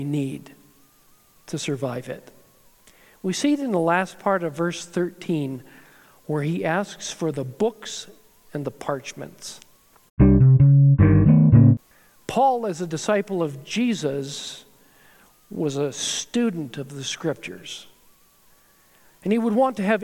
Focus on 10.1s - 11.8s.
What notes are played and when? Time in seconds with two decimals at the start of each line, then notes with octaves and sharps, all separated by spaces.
10.20 C2 G3 D4
10.40 C3
10.60 C#3
10.99 G1 G2 B2 D#3
11.26 D#3 A3 B3
11.52 A2 C#3 A#3 C#4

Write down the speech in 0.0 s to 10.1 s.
need to survive it. We see it in the last part of verse 13 where he asks for the books and the parchments.